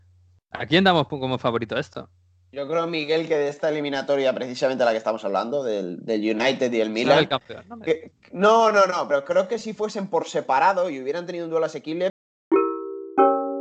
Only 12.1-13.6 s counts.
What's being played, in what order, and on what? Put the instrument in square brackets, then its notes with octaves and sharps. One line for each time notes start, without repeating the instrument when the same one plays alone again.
[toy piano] E4 G4 A#4
C#4 G4 A#4 C#5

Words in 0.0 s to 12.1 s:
¿A quién damos como favorito esto? Yo creo, Miguel, que de esta eliminatoria, precisamente la que estamos hablando, del, United y el Milan. ¿no? no, no, pero creo que si fuesen por separado y hubieran tenido un duelo asequible,